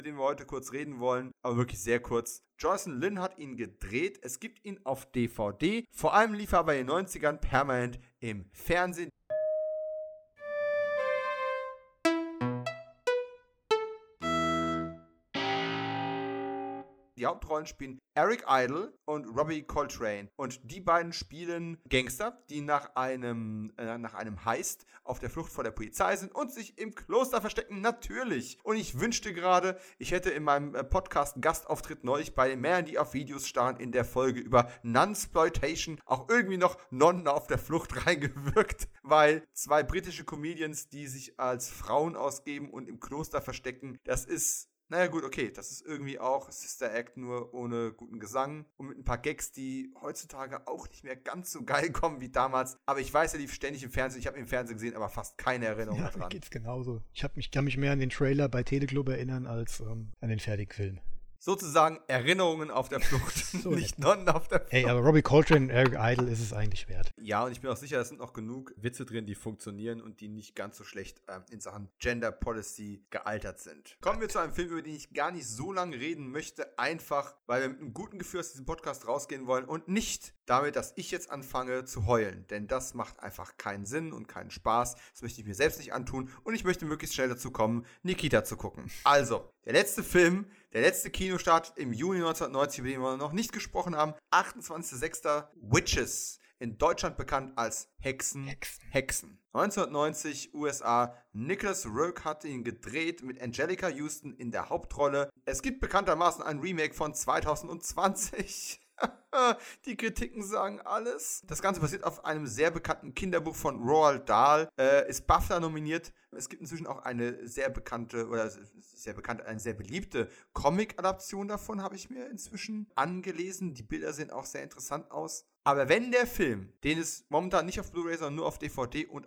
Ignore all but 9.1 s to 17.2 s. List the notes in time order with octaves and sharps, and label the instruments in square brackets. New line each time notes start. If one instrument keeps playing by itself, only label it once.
[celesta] D#5
[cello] D5
[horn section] C5
[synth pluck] E4
B2
E5
B4
A4
[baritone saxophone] E2 [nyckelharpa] E5
[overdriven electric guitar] C#4 G4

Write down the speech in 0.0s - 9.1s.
den wir heute kurz reden wollen, aber wirklich sehr kurz. Jocelyn Lynn hat ihn gedreht. Es gibt ihn auf DVD. Vor allem lief er aber in den 90ern permanent im Fernsehen.